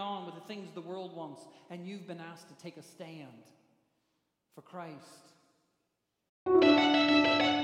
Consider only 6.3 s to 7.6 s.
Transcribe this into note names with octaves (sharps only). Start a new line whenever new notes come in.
F#4
E4
D4 E5
F#5
E5
D4 E5
E5
F#5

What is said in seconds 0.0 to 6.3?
on with the things the world wants, and you've been asked to take a stand for Christ.